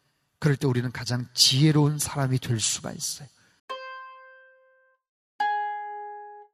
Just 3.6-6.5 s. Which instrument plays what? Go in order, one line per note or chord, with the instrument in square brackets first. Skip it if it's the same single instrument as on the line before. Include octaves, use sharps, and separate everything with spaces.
[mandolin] C5
G#4